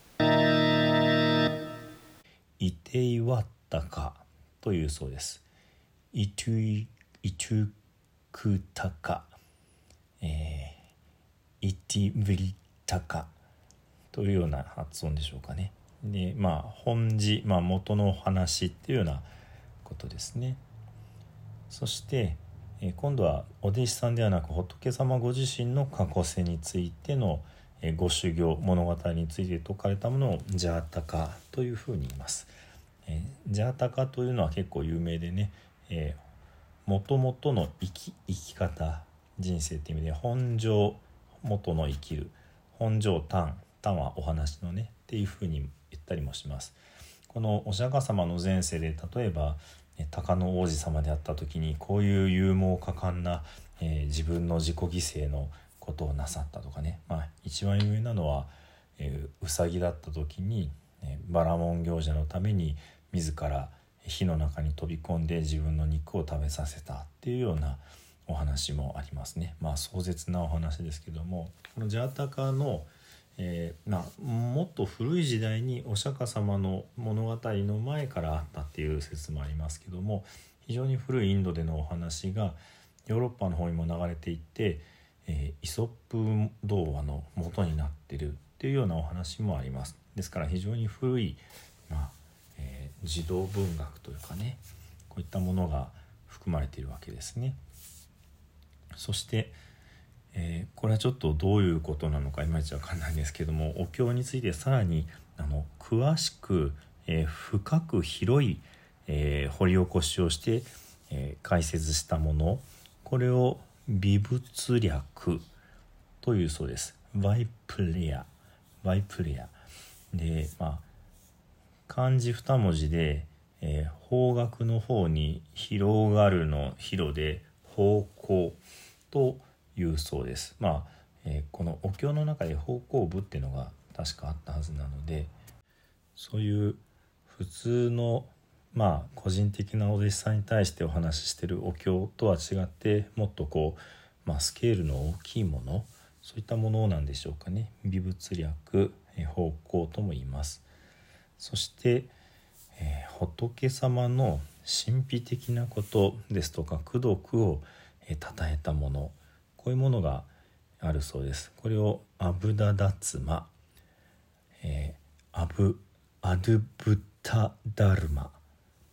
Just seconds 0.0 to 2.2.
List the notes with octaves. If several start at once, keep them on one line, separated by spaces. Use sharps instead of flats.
A#2 D#3 D#4 E5 A#5 A6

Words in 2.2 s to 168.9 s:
「いていわったか」というそうです。イトゥイトゥクタカ、えー、イティブリタカというような発音でしょうかね。でまあ本字、まあ、元の話っていうようなことですね。そして、えー、今度はお弟子さんではなく仏様ご自身の過去世についての、え、ご修行物語について説かれたものをジャータカというふうに言います。えー、ジャータカというのは結構有名でねえー、元々の生き生き方人生っていう意味で本性元の生きる本性単単はお話のねっていうふうに言ったりもします。このお釈迦様の前世で例えば鷹の王子様であった時にこういう勇猛果敢な、えー、自分の自己犠牲のことをなさったとかね、まあ、一番有名なのは、えー、うさぎだった時に、えー、バラモン行者のために自ら火の中に飛び込んで自分の肉を食べさせたっていうようなお話もありますね。まあ壮絶なお話ですけどもこのジャータカの、えー、まあ、もっと古い時代にお釈迦様の物語の前からあったっていう説もありますけども非常に古いインドでのお話がヨーロッパの方にも流れていって、えー、イソップ童話の元になってるっていうようなお話もあります。ですから非常に古い、まあ、児童文学というかねこういったものが含まれているわけですね。そして、えー、これはちょっとどういうことなのかいまいち分かんないんですけどもお経についてさらにあの詳しく、えー、深く広い、えー、掘り起こしをして、え解説したものこれを微物略というそうです。ワイプレアワイプレアでまあ 漢字2文字で、えー、方角の方に広がるの広で方向というそうです。まあ、えー、このお経の中で方向部っていうのが確かあったはずなのでそういう普通のまあ個人的なお弟子さんに対してお話ししてるお経とは違ってもっとこう、まあ、スケールの大きいものそういったものなんでしょうかね微物略方向とも言います。そして、えー、仏様の神秘的なことですとか功徳をたたえたものこういうものがあるそうです。これをアブダダツマ、えー、アブアドゥブタダルマ